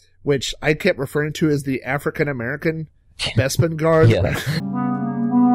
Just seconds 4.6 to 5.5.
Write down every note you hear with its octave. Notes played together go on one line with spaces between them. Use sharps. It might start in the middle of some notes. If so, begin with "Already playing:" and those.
Already playing: C#3 G3
B3
A#3
B3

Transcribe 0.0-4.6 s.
which I kept referring to as the African American Bespin guard. Yeah.